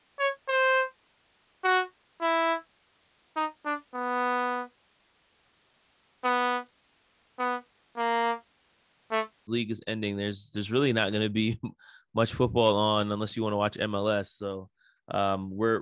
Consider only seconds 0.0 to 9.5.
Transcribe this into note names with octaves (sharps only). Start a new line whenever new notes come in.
C#5
C5
F#4
E4
D#4
D4
B3
B3
B3
A#3
A3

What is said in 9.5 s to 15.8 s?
League is ending, there's there's really not going to be much football on unless you want to watch MLS. So um, we're